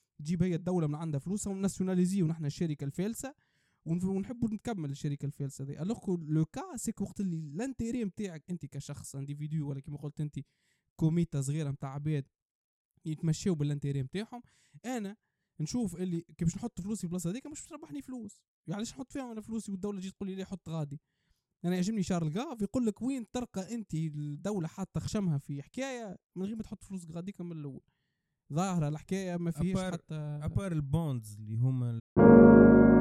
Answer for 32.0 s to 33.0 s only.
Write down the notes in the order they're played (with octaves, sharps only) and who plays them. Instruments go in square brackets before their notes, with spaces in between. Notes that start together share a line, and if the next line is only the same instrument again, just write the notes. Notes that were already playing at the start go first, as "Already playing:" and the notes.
[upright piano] G#1 G#2 F#3 A#3 C#4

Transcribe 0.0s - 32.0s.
تجيب هي الدولة من عندها فلوسها وناسيوناليزيو ونحن الشركة الفالسة ونحبوا نكمل الشركة الفالسة دي alors le cas c'est وقت اللي ال intérêt نتاعك انت كشخص individu ولا كيما قلت انت comité صغيرة نتاع عباد يتمشيو بال intérêt نتاعهم أنا نشوف اللي كيفاش نحط فلوسي في البلاصه هذيك مش تربحني فلوس. يعني علاش نحط فيهم أنا فلوسي والدولة تجي تقول لي حط غادي؟ أنا يعجبني Charles Gave يقول لك وين ترقى أنت الدولة حاطة خشمها في حكاية من غير ما تحط فلوسك غاديك من الأول. ظاهرة الحكاية ما فيهاش حتى أبار ال bonds اللي هما